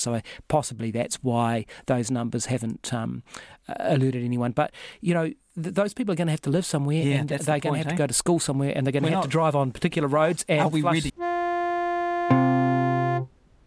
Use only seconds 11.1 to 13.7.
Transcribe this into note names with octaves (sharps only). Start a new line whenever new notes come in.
F4
C3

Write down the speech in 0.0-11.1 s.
So possibly that's why those numbers haven't um, eluded anyone. But you know. Th- Those people are going to have to live somewhere, Yeah, and they're the going point, to have eh? to go to school somewhere, and they're going to We're have to drive on particular roads and we flush ready?